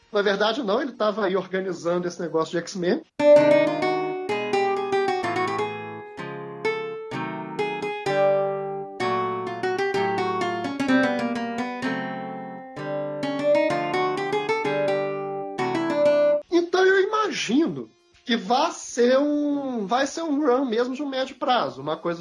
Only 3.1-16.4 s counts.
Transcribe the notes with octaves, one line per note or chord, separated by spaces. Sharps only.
D4
C3 D#3 G#3 D4
D#4
F4
F#4
B2 G#3 G#4
G4
G#4
G4
F#4
A2 E3 A3 F4
F#4
G4
G#4
C#3 F3 G#3
A4
C3 D#3 F#3 A3
G#4
G#4
D3 G3 G4
A#2 F#3 A3 F#4
F4
F#4
G4
A2 F#3 A3 G4
F#4
F4
C#4
C#4
B2 G3 C4
B3
A#3
A#3
B3
C#3 F#3 A3 C4
D3 G3
C#4
D4
D#4
D3 F3 A3 F4
F#4
G4
G#4
A4
D3 G3 G#4
G4
C3 E3 A3 F#4
E4
D4
D4